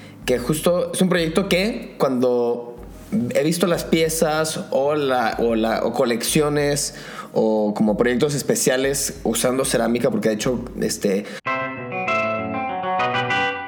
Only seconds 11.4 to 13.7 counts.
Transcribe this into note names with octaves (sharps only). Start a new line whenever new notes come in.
C3 C5 E5
C3
B2
F#3
A2 C5 E5
A2
F#2
C4
F#3
F#3
B2 B4 D#5
B2 G4 B4
F#2 G4 B4